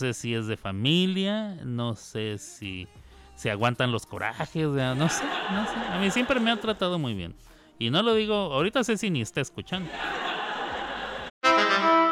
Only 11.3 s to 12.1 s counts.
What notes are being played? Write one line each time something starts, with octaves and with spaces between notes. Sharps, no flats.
C4 E4
G#3
G3
E4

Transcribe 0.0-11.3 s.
sé si es de familia. No sé si se aguantan los corajes. no sé, no sé. A mí siempre me han tratado muy bien. Y no lo digo, ahorita sé si ni está escuchando.